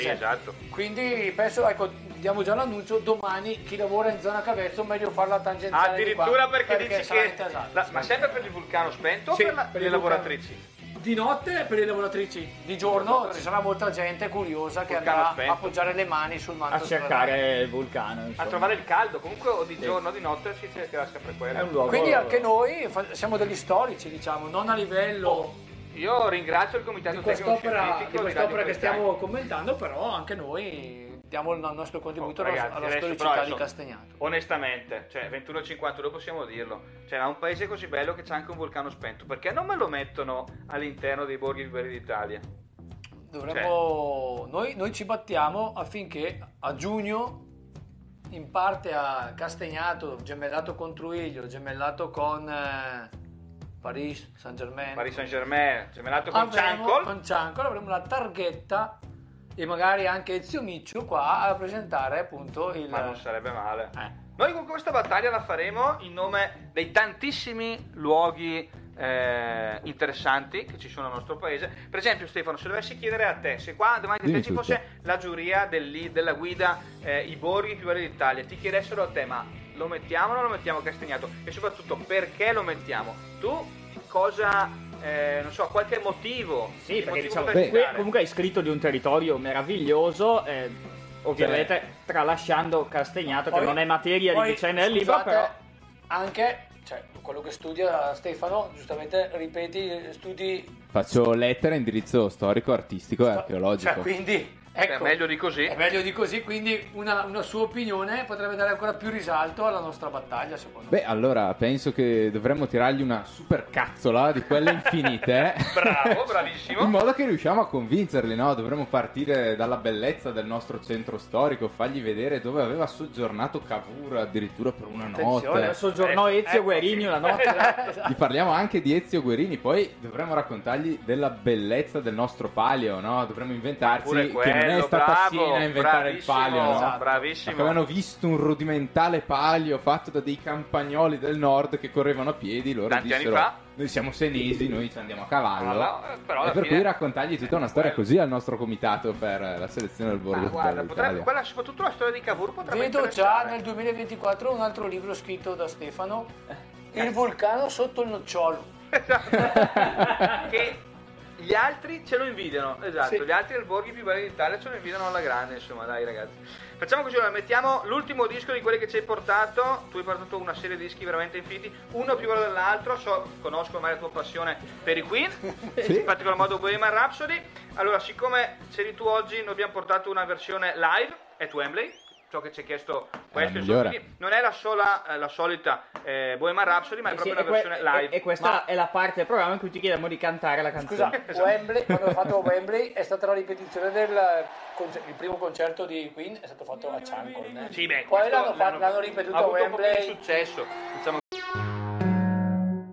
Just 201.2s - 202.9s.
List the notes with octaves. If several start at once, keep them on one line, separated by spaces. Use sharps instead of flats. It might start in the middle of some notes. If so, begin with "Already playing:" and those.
F#4
G#2
F#3